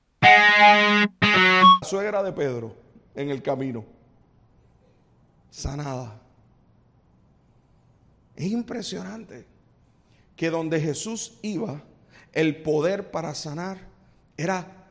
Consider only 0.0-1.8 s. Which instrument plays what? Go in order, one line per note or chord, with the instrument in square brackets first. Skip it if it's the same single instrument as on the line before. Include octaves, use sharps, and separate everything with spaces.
[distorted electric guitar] G#3 [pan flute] F#5
[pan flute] G#5
[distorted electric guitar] G#3
F#3
[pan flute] C#6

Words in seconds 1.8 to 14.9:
suegra de Pedro en el camino. sanada. Es impresionante que donde Jesús iba, el poder para sanar era